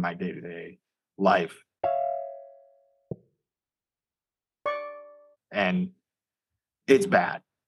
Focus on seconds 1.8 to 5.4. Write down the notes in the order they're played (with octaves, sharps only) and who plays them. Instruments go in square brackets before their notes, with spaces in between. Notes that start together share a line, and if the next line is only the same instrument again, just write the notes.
[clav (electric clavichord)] C#5 E5 F5
[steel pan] D5 C#6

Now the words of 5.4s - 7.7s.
And it's bad.